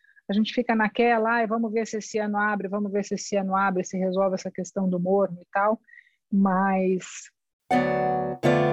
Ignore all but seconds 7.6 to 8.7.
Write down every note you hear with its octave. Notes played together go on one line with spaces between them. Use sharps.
D2 F#3 B3 D5 F#5
F2 D3 A3 B3 F4 D5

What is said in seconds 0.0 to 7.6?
a gente fica naquela, ah, vamos ver se esse ano abre, vamos ver se esse ano abre, se resolve essa questão do morno e tal, mas